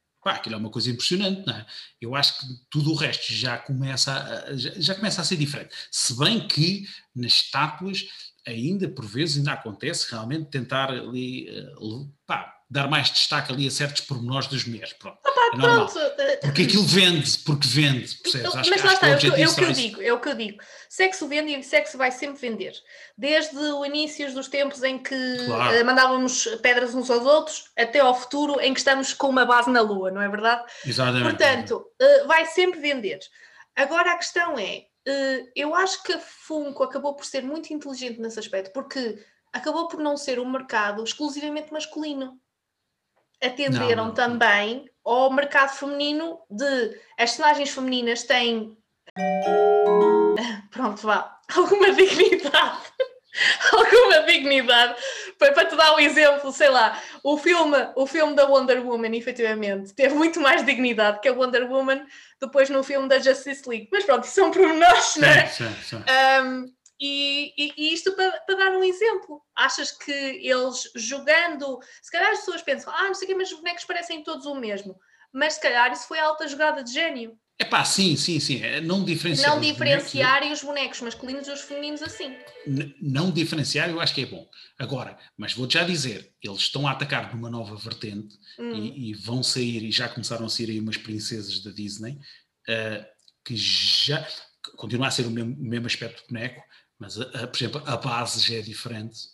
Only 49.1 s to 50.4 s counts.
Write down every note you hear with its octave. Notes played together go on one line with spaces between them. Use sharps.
F#3 G4 D5 F#5
F#3 F4 G#4 D#5 F5 G5
A3 G#4 B5 C6
F#3 E4 F4 G#4 A#5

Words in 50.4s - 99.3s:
pronto, vá, alguma dignidade. alguma dignidade. Para, para te dar um exemplo, sei lá, o filme, o filme da Wonder Woman, efetivamente, teve muito mais dignidade que a Wonder Woman depois no filme da Justice League. Mas pronto, são pormenores, não é? Sim, sim, sim. Um, e, e- e isto para, para dar um exemplo. Achas que eles jogando, se calhar as pessoas pensam, ah, não sei o quê, mas os bonecos parecem todos o mesmo. Mas se calhar isso foi alta jogada de gênio. É pá, sim, sim, sim. é Não diferenciar. não os diferenciarem os bonecos masculinos dos femininos assim. N- não diferenciar, eu acho que é bom. Agora, mas vou-te já dizer, eles estão a atacar numa nova vertente Hum. e, e vão sair, e já começaram a sair aí umas princesas da Disney, eh, que já que continua a ser o mesmo, o mesmo aspecto de boneco, mas, a- a- por exemplo, a base já é diferente,